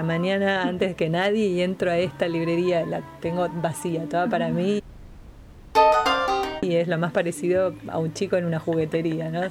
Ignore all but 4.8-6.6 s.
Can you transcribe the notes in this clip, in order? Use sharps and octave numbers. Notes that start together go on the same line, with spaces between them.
A4 D#5
D#5 F#5
C5 D5 F5 D6
G4 D#6
D#4